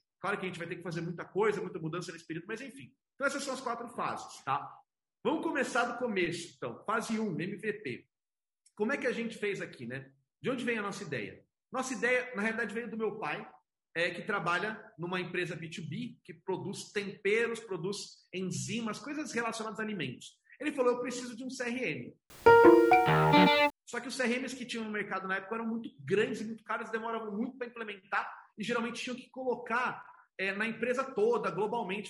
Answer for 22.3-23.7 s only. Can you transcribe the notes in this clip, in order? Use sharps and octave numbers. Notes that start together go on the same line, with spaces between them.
A#4
E4 F4 B4
F#5 D7
D#2
F#3 D4
D4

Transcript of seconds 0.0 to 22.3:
Claro que a gente vai ter que fazer muita coisa, muita mudança nesse período, mas enfim. Então essas são as quatro fases, tá? Vamos começar do começo, então. Fase 1, MVP. Como é que a gente fez aqui, né? De onde vem a nossa ideia? Nossa ideia, na realidade, veio do meu pai, é, que trabalha numa empresa B2B, que produz temperos, produz enzimas, coisas relacionadas a alimentos. Ele falou: eu preciso de um CRM.